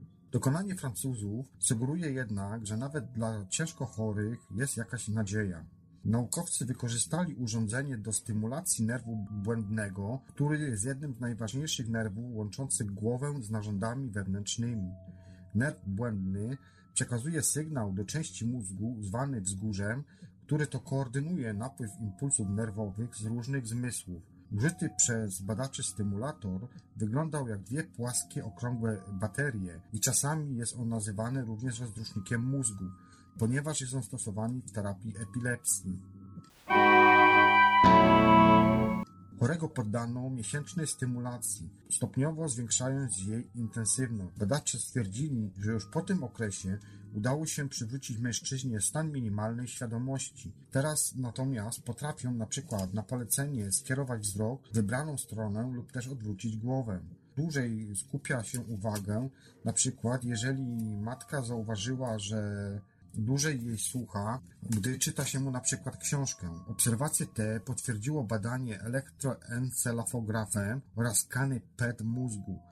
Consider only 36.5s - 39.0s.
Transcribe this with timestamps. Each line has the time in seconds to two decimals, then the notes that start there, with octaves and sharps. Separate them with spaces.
36.70 G#2 D#4 F#4 G5 B5
37.84 B1 F2 F#3 A3 E4 C#5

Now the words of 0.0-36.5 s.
Dokonanie Francuzów sugeruje jednak, że nawet dla ciężko chorych jest jakaś nadzieja. Naukowcy wykorzystali urządzenie do stymulacji nerwu błędnego, który jest jednym z najważniejszych nerwów łączących głowę z narządami wewnętrznymi. Nerw błędny przekazuje sygnał do części mózgu zwany wzgórzem, który to koordynuje napływ impulsów nerwowych z różnych zmysłów. Użyty przez badaczy stymulator wyglądał jak dwie płaskie, okrągłe baterie i czasami jest on nazywany również rozrusznikiem mózgu, ponieważ jest on stosowany w terapii epilepsji.